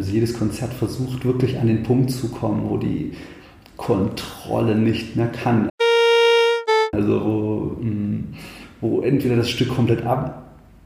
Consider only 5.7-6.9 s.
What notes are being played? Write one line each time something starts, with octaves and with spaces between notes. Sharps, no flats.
A#4
A4